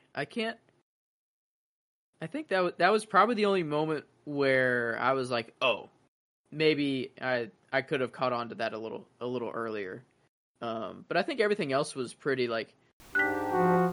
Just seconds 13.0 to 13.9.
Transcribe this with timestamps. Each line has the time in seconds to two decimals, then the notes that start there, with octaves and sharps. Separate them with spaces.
13.15 G#2 D4 G4 F#6 B6
13.52 F3 F#4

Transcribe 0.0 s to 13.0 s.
I can't. I think that was, that was probably the only moment where I was like, oh, maybe I I could have caught on to that a little a little earlier. Um, but I think everything else was pretty like,